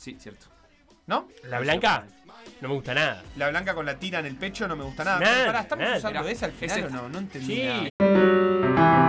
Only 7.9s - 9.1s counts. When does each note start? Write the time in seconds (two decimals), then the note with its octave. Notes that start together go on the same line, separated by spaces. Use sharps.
8.00 G3
8.15 F#3
8.63 C3
8.77 E3
8.92 C3